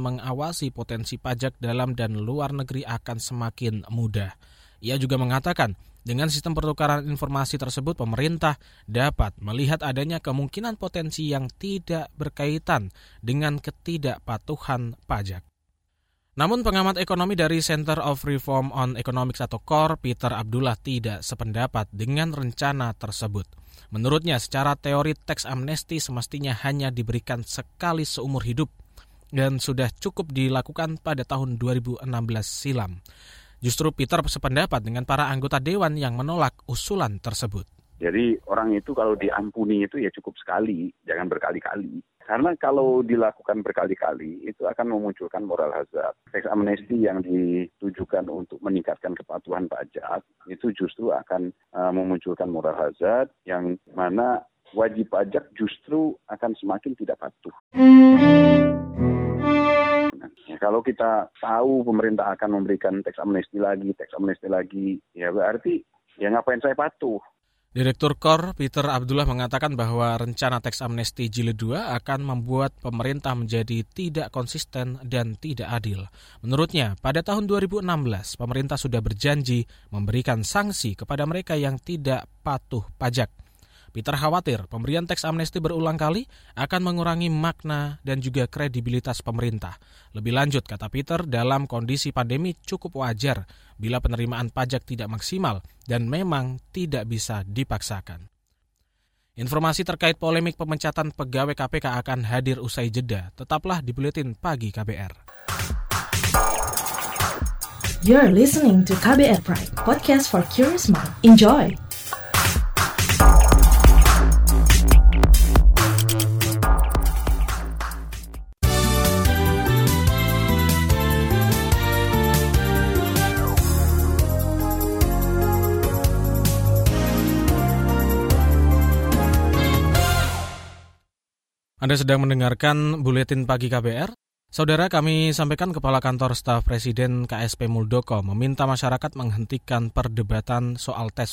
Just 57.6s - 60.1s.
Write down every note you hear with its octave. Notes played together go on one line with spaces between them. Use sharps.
C4
E2 C3 E3 D4
E2 B2 A3
D4